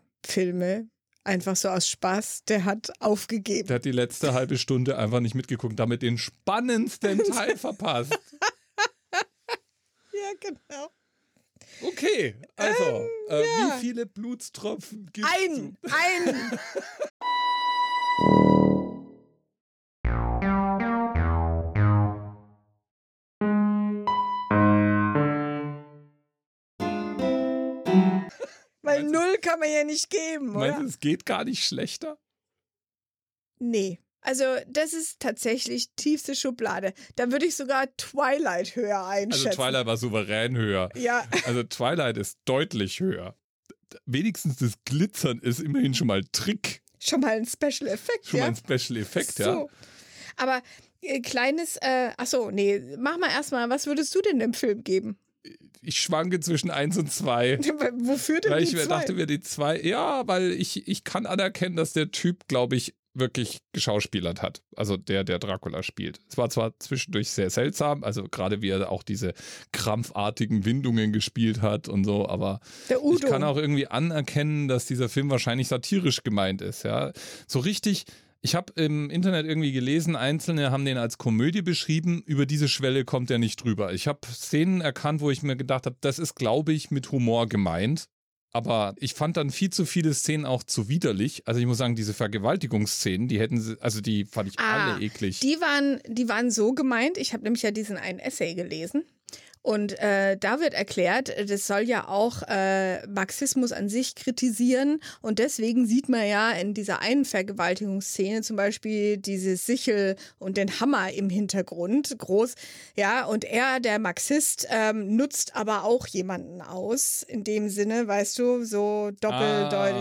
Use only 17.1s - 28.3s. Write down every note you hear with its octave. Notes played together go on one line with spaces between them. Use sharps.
B5
D#1
A#1
G3
A#3
E2
G#2
G#3
B5
G#2
D3
G#3 D4 F4
C4 E4
E3 F#3 G3 E4 F#4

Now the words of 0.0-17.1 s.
Filme, einfach so aus Spaß, der hat aufgegeben. Der hat die letzte halbe Stunde einfach nicht mitgeguckt, damit den spannendsten Teil verpasst. Ja, genau. Okay, also, äh, ja. wie viele Blutstropfen gibt Ein, ein.